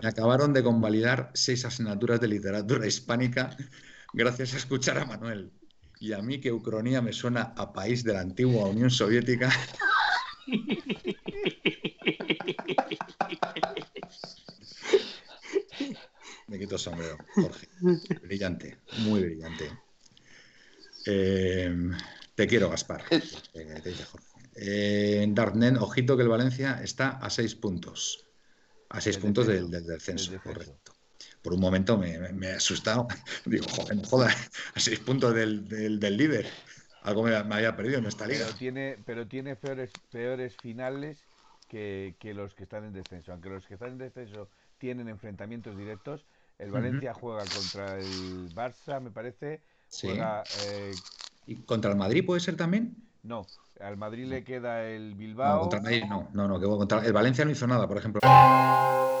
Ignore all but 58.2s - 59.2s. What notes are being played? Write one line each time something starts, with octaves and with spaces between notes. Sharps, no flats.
C3 C5 G#5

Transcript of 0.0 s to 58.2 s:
Me acabaron de convalidar seis asignaturas de literatura hispánica gracias a escuchar a Manuel. Y a mí que Ucrania me suena a país de la antigua Unión Soviética. Me quito el sombrero, Jorge. Brillante, muy brillante. Eh, te quiero, Gaspar. te dice Jorge. Eh, Dartnen, ojito que el Valencia está a seis puntos. A seis puntos del, descenso, correcto. Por un momento me, he asustado. Digo, joder, no jodas, a seis puntos del, líder. Algo me, había perdido en esta liga. Pero tiene, pero tiene peores, peores finales que, los que están en descenso. Aunque los que están en descenso tienen enfrentamientos directos, el Valencia juega contra el Barça, me parece. Eh, ¿Y contra el Madrid puede ser también? No, al Madrid le queda el Bilbao. No, contra el Madrid no, no, no contra el Valencia no hizo nada, por ejemplo,